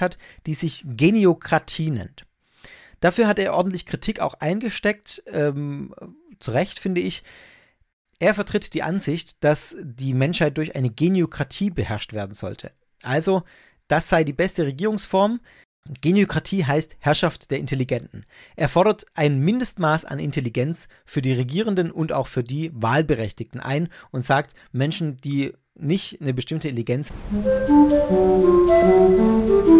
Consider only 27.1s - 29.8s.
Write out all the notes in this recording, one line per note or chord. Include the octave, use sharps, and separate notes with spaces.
G#3
C5
D4
D5
F#3
F4
E5
F#3
A3
G4
E4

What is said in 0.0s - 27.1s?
hat, die sich Geniokratie nennt. Dafür hat er ordentlich Kritik auch eingesteckt, ähm, zu Recht finde ich. Er vertritt die Ansicht, dass die Menschheit durch eine Geniokratie beherrscht werden sollte. Also, das sei die beste Regierungsform. Geniokratie heißt Herrschaft der Intelligenten. Er fordert ein Mindestmaß an Intelligenz für die Regierenden und auch für die Wahlberechtigten ein und sagt, Menschen, die nicht eine bestimmte Intelligenz